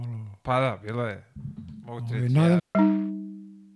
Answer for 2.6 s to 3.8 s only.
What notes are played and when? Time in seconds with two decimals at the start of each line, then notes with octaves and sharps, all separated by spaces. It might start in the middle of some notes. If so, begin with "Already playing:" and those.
2.75 G3 D#4